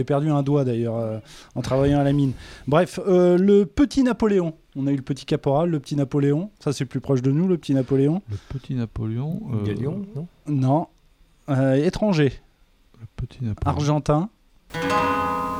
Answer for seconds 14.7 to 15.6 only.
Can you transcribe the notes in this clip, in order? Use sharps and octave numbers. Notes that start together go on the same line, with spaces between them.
E3
F#2
G#3
F2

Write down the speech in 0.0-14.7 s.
perdu un doigt d'ailleurs euh, en travaillant à la mine. Bref, euh, le petit Napoléon. On a eu le petit caporal, le petit Napoléon. Ça, c'est plus proche de nous, le petit Napoléon. Le petit Napoléon. euh, Galion, non Non. Euh, étranger, Le petit Napoléon. argentin.